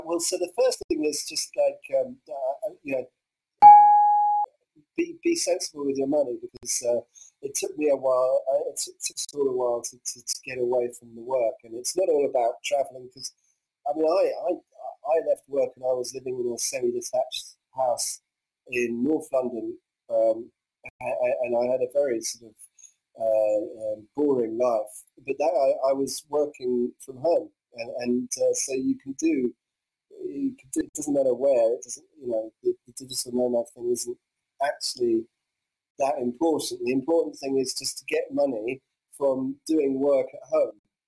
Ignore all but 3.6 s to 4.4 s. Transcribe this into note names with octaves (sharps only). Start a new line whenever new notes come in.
G#5